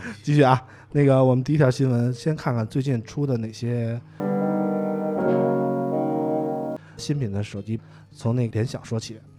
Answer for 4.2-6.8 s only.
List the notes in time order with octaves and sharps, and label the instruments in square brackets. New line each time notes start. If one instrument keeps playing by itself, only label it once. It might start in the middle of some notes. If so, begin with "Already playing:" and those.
Already playing: [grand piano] D3 G3 B3 D4
[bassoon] D#3
[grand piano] C#3 F#3 A#3
[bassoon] D#3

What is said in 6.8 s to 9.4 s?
新品的手机。从那个联想说起，